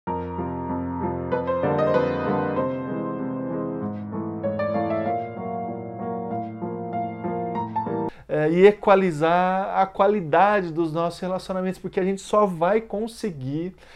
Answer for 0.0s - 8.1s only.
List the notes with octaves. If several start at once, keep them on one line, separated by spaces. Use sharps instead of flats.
F2 A#4
C3 F3
F2
C3 F3
F2 B4
C5
D3 G3 A#3 D5
D#5
C5
F2 B4
D3 G3 A#3
C3 C5
E3 G#3
C3
E3 G#3
G#2
E3 A3
G#2 C#5
D5
E3 A3 F5
E5
A#2 F5
F#3 A#3
A#2
F#3 A#3
A2 F5
F3 A#3
A2 F5
F3 A#3
A2 A#5
A5
E3 G3 A#3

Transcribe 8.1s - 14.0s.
é, e equalizar a qualidade dos nossos relacionamentos, porque a gente só vai conseguir